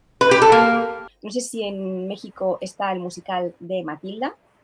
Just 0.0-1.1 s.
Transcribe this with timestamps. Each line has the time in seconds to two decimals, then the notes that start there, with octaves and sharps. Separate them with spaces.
0.21 B4
0.31 G4
0.42 A4
0.52 A#3